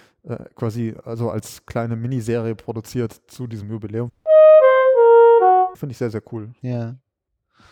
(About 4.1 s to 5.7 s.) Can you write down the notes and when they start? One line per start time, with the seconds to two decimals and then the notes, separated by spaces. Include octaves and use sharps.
4.28 D#5
4.61 C5
4.96 A#4
5.41 F#4